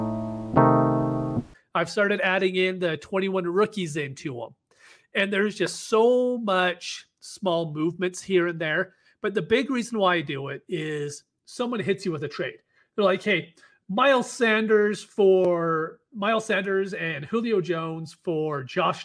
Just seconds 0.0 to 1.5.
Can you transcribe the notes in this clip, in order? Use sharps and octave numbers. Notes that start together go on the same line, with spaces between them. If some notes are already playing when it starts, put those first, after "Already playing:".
Already playing: A2 A3 D#4
C3 D#3 A3 D#4